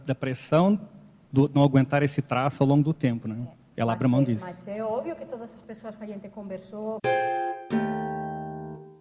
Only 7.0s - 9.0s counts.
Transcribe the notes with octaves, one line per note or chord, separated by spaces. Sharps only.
F4 G#4 C5 G5
D#2 A3 G4